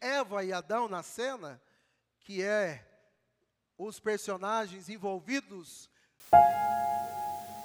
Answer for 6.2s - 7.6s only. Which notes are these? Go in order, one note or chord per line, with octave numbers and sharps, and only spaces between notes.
F5 G#5